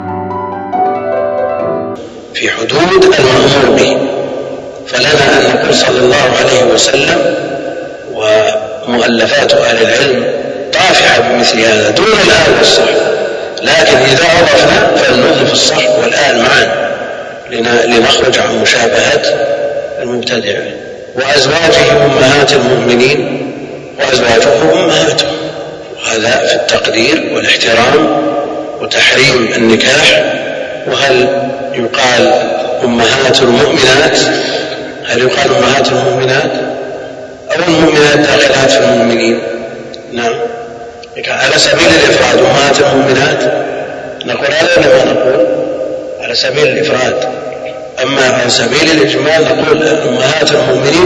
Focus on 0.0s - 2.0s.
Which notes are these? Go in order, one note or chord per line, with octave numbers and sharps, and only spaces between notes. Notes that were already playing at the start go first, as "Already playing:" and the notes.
Already playing: G2 F#3 B3 B5
A5
B5
G5
A2 G3 B3 F#5
D5
E5
C5
D5
C5
E5
A2 E3 G3 B3 D5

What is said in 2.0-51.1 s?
في حدود المأمور به فلنا أن نقول صلى الله عليه وسلم ومؤلفات أهل العلم طافحة بمثل هذا دون الآل والصحب لكن إذا عرفنا فلنضيف الصحب والآل معا لنخرج عن مشابهة المبتدع وأزواجه أمهات المؤمنين وأزواجه أمهاته وهذا في التقدير والاحترام وتحريم النكاح. وهل يقال أمهات المؤمنات؟ هل يقال أمهات المؤمنات؟ أو المؤمنات داخلات في المؤمنين؟ نعم. على سبيل الإفراد أمهات المؤمنات؟ نقول هذا ولا ما نقول على سبيل الإفراد. أما على سبيل الإجمال نقول أمهات المؤمنين